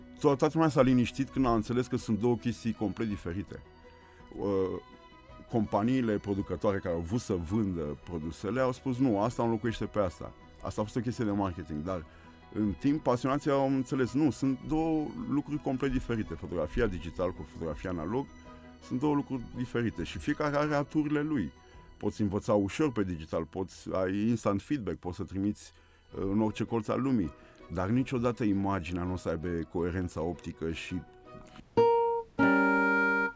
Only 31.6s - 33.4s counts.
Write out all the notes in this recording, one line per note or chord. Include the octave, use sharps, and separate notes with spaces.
A#4
G3 C#4 A#4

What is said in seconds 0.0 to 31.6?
toată lumea s-a liniștit când a înțeles că sunt două chestii complet diferite. Uh, companiile producătoare care au vrut să vândă produsele au spus nu, asta înlocuiește pe asta. Asta a fost o chestie de marketing, dar în timp pasionații au înțeles, nu, sunt două lucruri complet diferite. Fotografia digital cu fotografia analog sunt două lucruri diferite și fiecare are aturile lui. Poți învăța ușor pe digital, poți ai instant feedback, poți să trimiți uh, în orice colț al lumii, dar niciodată imaginea nu o să aibă coerența optică și